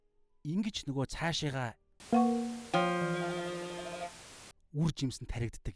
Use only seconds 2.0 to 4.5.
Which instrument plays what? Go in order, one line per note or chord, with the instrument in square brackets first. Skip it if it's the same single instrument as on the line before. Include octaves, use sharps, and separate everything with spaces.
[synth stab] A#3 [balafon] B4 F#5 C#6
[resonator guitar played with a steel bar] F3 [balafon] C#5 G5
[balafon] E3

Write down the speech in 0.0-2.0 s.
ингэж нөгөө цаашаага